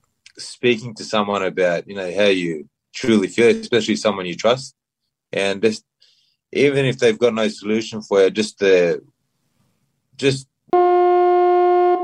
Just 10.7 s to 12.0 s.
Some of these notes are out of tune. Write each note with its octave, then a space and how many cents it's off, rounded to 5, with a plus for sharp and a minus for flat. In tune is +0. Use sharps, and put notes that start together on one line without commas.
F4 +35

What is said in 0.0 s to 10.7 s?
speaking to someone about you know how you truly feel, especially someone you trust, and just even if they've got no solution for it, just the just